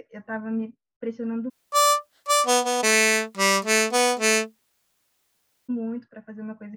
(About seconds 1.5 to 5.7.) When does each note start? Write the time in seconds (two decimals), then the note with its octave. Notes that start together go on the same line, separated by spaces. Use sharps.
1.74 D5
2.29 D5
2.47 B3
2.65 B3
2.83 A3
3.38 G3
3.65 A3
3.93 B3
4.20 A3